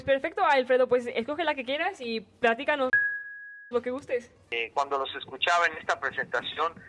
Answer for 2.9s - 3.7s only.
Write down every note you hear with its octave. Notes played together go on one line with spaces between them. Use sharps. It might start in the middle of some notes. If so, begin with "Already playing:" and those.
G#6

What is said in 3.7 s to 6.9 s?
lo que gustes. Eh, cuando los escuchaba en esta presentación